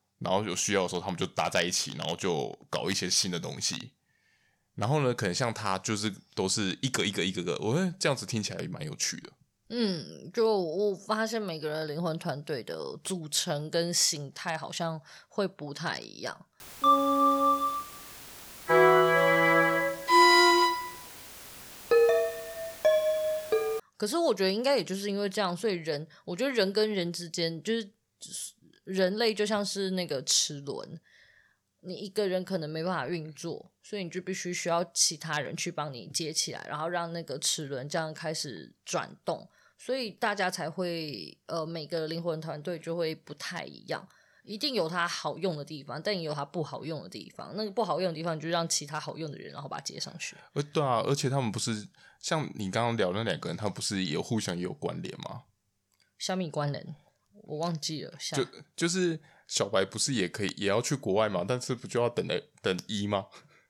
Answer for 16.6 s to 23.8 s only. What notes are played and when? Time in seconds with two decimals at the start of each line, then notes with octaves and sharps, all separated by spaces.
16.84 C#4 D6
18.69 E3 E4 F#4
19.14 C#5
20.09 F4 B5
21.91 A#4
22.09 E5
22.85 D#5
23.52 A4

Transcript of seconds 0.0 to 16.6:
然后有需要的时候他们就搭在一起，然后就搞一些新的东西。然后呢，可能像他就是都是一个一个一个个，我觉得这样子听起来蛮有趣的。嗯，就我发现每个人灵魂团队的组成跟形态好像会不太一样。